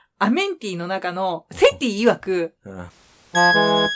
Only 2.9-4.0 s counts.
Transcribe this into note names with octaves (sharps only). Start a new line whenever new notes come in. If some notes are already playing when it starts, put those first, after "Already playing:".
F3 G#6
E3 G#3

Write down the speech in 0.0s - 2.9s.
アメンティの中の、セティ曰く、うん。